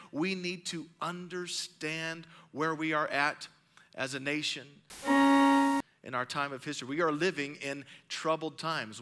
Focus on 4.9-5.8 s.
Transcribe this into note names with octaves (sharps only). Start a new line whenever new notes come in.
C#4 A#5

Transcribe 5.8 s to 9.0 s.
in our time of history. We are living in troubled times.